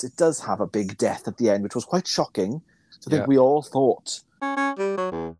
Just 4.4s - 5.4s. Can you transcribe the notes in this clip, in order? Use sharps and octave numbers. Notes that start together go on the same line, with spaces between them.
C#4
C#4
G3
F#3
E2